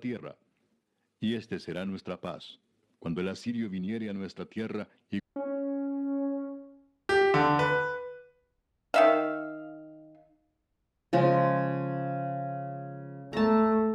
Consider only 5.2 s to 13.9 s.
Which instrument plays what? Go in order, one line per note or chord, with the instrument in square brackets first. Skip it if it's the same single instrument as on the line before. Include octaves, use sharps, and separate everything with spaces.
[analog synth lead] C#4
[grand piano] G4
D3
B4
[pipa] D#3 E5 F5
[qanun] C#3 F3 G#3
[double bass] A3 [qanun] A5 A#5